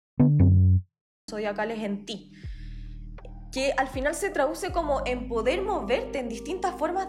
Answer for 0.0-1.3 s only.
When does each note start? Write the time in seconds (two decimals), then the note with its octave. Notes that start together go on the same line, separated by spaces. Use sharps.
0.19 D3 B3
0.39 F#2 C4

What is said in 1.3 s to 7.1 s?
zodiacales en ti. Que al final se traduce como en poder moverte en distintas formas